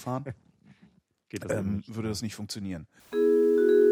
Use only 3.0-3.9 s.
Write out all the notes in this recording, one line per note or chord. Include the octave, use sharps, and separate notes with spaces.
B3 E4 G#4
F#4
G#4